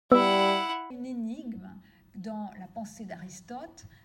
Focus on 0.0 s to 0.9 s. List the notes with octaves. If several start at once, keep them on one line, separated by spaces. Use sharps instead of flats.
G3 B3 E4 F#5 E6